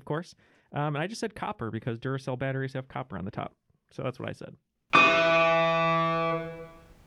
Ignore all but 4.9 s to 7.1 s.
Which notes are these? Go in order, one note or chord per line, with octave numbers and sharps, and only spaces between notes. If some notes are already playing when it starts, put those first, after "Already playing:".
E3 D6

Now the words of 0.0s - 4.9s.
course. Um, and I just said copper because Duracell batteries have copper on the top. So that's what I said.